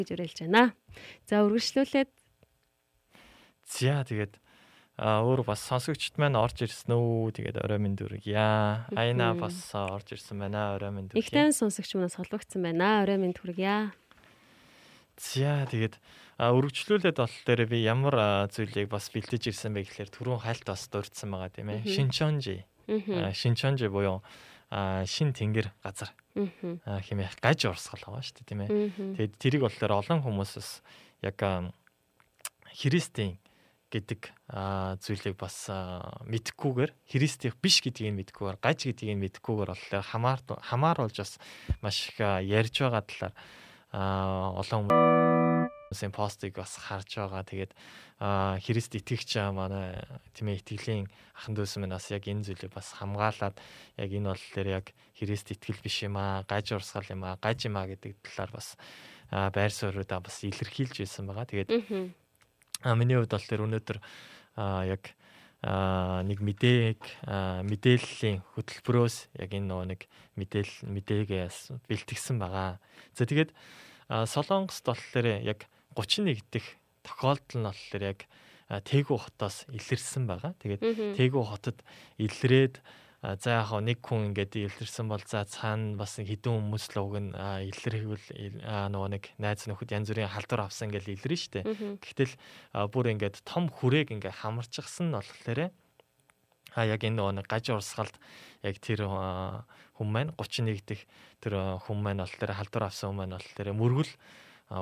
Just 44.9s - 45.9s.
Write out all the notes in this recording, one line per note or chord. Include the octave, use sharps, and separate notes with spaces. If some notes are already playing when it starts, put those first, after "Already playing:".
Already playing: E3 B3 D5